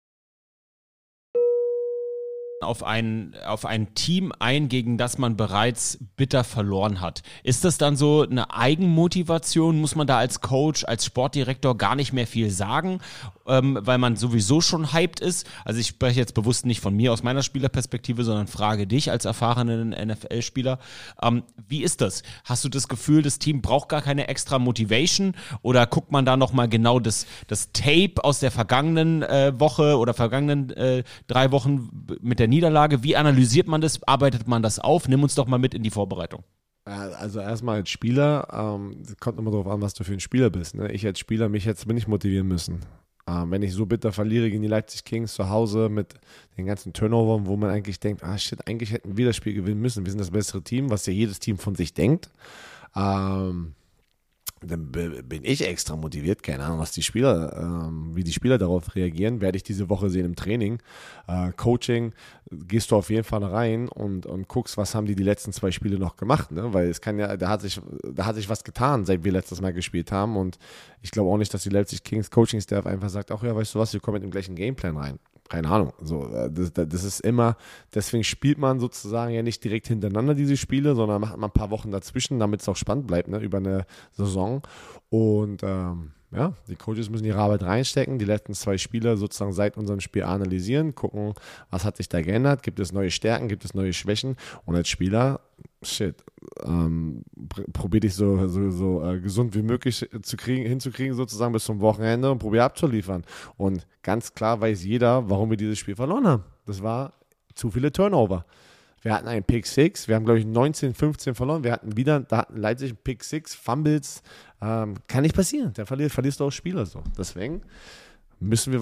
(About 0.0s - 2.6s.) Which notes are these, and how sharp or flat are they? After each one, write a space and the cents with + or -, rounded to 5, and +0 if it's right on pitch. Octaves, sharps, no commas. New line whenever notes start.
B4 -45